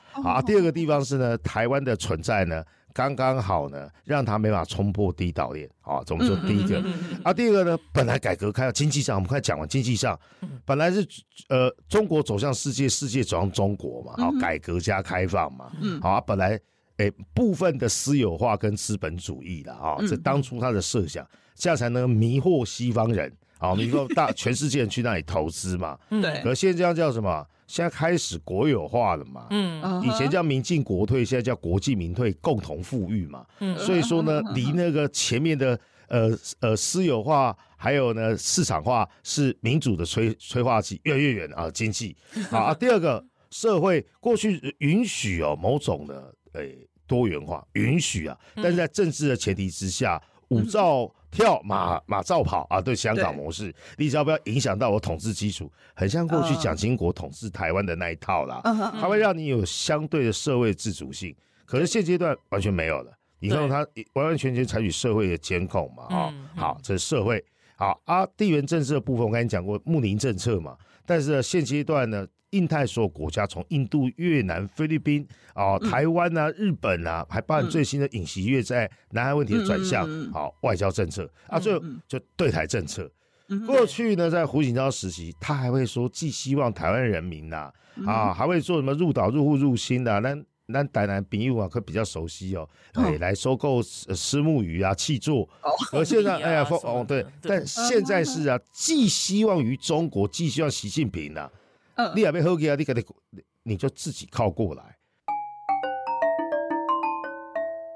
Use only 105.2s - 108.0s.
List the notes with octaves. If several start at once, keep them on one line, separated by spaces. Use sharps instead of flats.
G#5
G5
C5
A#5
E5
E4
D5
E4
C6
A5
C#5
E5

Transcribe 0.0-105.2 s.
哦、啊。第二个地方是呢，台湾的存在呢。刚刚好呢，让他没法冲破第一岛链啊。怎么说？第一个啊，第二个呢？本来改革开放经济上，我们快讲完经济上，本来是呃，中国走向世界，世界走向中国嘛。好，改革加开放嘛。好啊，本来诶，部分的私有化跟资本主义的啊，这当初他的设想，这样才能迷惑西方人啊，迷惑大 全世界人去那里投资嘛。对。可现在这样叫什么？现在开始国有化了嘛？嗯，以前叫民进国退，现在叫国进民退，共同富裕嘛。嗯，所以说呢，离那个前面的呃呃私有化，还有呢市场化是民主的催催化剂越来越远啊。经济好啊，第二个社会过去允许哦某种的诶多元化允许啊，但是在政治的前提之下。舞照跳，马马照跑啊！对香港模式，对你只要不要影响到我统治基础，很像过去蒋经国统治台湾的那一套啦。它会让你有相对的社会自主性。可是现阶段完全没有了，你看它完完全全采取社会的监控嘛？啊，好，这是社会。好啊，地缘政治的部分我跟你讲过，睦邻政策嘛。但是呢，现阶段呢，印太所有国家，从印度、越南、菲律宾啊、台湾啊、日本啊，还包含最新的尹锡悦在南海问题的转向，好外交政策啊，最后就对台政策。过去呢，在胡锦涛时期，他还会说寄希望台湾人民呐，啊，还会做什么入岛、入户、入心的，那那台南朋友啊，可比较熟悉哦，哎，来收购虱目鱼啊，气作。而现在， 哎呀，哦，对，但现在是啊， 寄希望于中国，寄希望习近平呐，你也没喝给啊，你给你，你就自己靠过来。